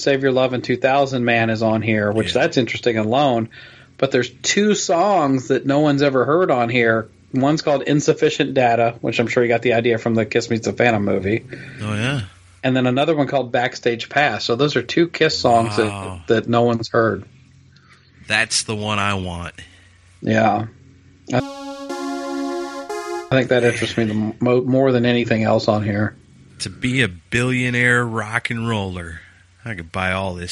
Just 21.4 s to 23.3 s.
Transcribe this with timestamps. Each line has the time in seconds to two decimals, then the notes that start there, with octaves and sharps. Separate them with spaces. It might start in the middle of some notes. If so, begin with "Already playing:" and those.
Already playing: C#4
21.89 C#4 F4
22.89 F4 G#4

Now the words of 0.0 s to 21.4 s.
Save Your Love in 2000 Man is on here, which Yeah. that's interesting alone. But there's two songs that no one's ever heard on here. One's called Insufficient Data, which I'm sure you got the idea from the Kiss Meets the Phantom movie. Oh yeah. And then another one called Backstage Pass. So those are two Kiss songs Wow. that, that no one's heard. That's the one I want. Yeah. I